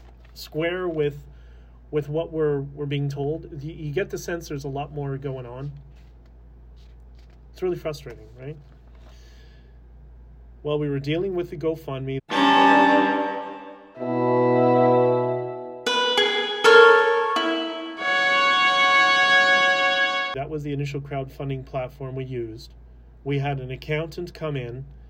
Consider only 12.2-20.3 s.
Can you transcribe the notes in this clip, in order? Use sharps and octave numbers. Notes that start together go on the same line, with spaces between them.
G2 C#4 A5 A#5
B2 E4
B4
G#4
A4 A#4 C#5
E4
C#5 F#5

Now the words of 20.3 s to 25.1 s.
That was the initial crowdfunding platform we used. We had an accountant come in,